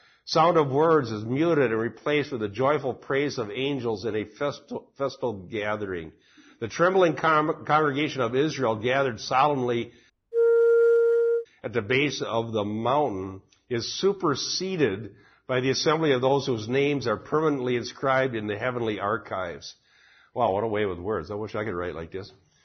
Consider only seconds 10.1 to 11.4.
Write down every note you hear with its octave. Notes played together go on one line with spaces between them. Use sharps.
A#4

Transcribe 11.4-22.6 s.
at the base of the mountain is superseded by the assembly of those whose names are permanently inscribed in the heavenly archives. Wow, what a way with words. I wish I could write like this.